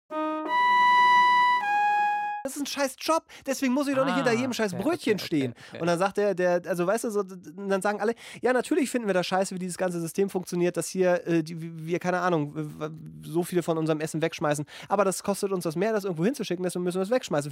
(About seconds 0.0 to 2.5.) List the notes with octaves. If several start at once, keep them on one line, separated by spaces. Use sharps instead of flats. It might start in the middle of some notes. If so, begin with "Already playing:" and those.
D#4
B5
G#5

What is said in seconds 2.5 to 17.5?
Das ist ein scheiß Job. Deswegen muss ich doch nicht Ah, hinter jedem scheiß okay, Brötchen okay, stehen. okay. Und dann sagt der, der, also weißt du, so, dann sagen alle, ja, natürlich finden wir das scheiße, wie dieses ganze System funktioniert, dass hier äh, die, wir, keine Ahnung, so viele von unserem Essen wegschmeißen. Aber das kostet uns das mehr, das irgendwo hinzuschicken, deswegen müssen wir es wegschmeißen.